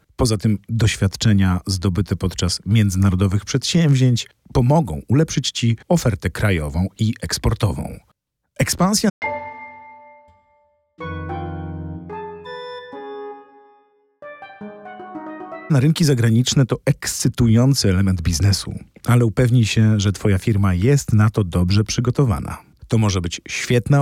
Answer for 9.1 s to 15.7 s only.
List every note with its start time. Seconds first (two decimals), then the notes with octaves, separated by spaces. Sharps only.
9.22 D5 A5 C7
11.00 F2 D#3 B4 C#6
11.29 F4 G5
12.10 G#4 A5
12.45 B4 A6
12.93 C#4 G#4
14.22 D5
14.42 G5
14.61 G#3
14.85 F#5
15.00 F#4
15.15 D#4
15.26 D#5
15.40 F#4
15.52 E5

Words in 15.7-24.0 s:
na rynki zagraniczne to ekscytujący element biznesu, ale upewnij się, że Twoja firma jest na to dobrze przygotowana. To może być świetna